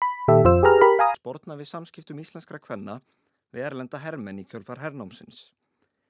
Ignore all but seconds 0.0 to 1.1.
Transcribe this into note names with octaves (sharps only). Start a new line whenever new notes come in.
B5
A#2 D#3 G4 A4 E5
F2 F4 C5 E6
G4 G#4 B4 A#5 F6
G4 A#4 B5
F5 G#5 A#5 D#6